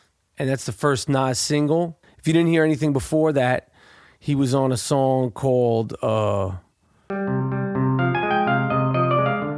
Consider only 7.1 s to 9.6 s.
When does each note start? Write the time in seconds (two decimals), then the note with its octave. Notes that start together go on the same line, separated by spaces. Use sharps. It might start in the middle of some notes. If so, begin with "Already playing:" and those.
Already playing: G3
7.27 C3
7.52 G3
7.75 C3
7.99 F3 F5
8.15 G#5
8.23 G#3
8.31 G5
8.47 C3 F5
8.70 C3 D#5
8.94 F3 D#5
9.11 D5
9.18 G#3
9.26 F5
9.42 D3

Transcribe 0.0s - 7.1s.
and that's the first Nas single. If you didn't hear anything before that, he was on a song called uh,